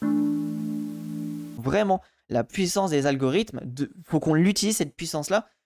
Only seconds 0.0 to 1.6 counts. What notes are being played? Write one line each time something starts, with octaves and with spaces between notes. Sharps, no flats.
E3 A3 D4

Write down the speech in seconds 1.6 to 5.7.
Vraiment, la puissance des algorithmes, faut qu'on l'utilise cette puissance là